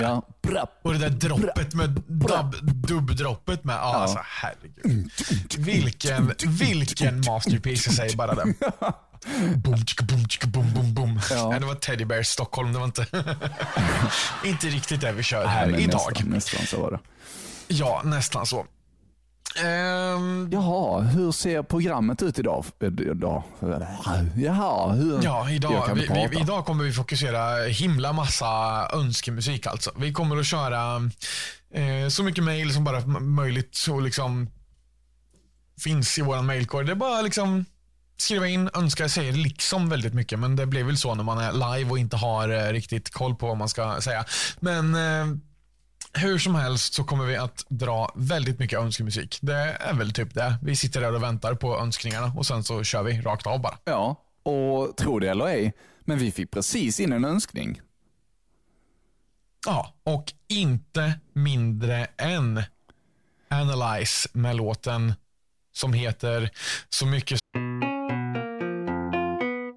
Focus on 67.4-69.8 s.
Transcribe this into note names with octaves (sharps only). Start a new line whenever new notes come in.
B2
C#4
B2
A#3
F3
F2
F4
B3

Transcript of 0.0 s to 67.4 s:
Ja. Och det där droppet med dubb-droppet med. Ja, alltså herregud. Vilken, vilken masterpiece, jag säger bara det. Boom, tjika, boom, tjika, boom, boom, boom. Ja. det var Teddy Bear Stockholm. Det var inte, inte riktigt det vi kör här Nej, idag. Nästan, nästan så var det. Ja, nästan så. Um, Jaha, hur ser programmet ut idag? idag? Jaha, hur? Ja, idag, vi, vi, idag kommer vi fokusera himla massa önskemusik. Alltså. Vi kommer att köra eh, så mycket mail som bara möjligt så liksom finns i vår mailkorg. Det är bara liksom skriva in, önska, säger liksom väldigt mycket, men det blir väl så när man är live och inte har eh, riktigt koll på vad man ska säga. Men eh, hur som helst så kommer vi att dra väldigt mycket önskemusik. Det är väl typ det. Vi sitter där och väntar på önskningarna och sen så kör vi rakt av bara. Ja, och tro det eller ej, men vi fick precis in en önskning. Ja, och inte mindre än Analyze med låten som heter så mycket